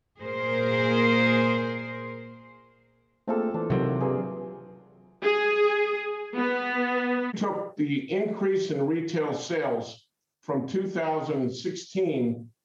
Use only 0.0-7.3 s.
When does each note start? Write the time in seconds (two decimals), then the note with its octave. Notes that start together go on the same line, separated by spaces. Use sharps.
0.19 A#2 G#4 A#4 C5
3.28 A3 A#3 C4 D4 F4 G#4 A4
3.54 E3 D4
3.70 D#2 C3 F#3 C4
4.00 G2 A#3 G#4
5.22 G#4
6.36 B3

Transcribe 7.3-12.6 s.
took the increase in retail sales from 2016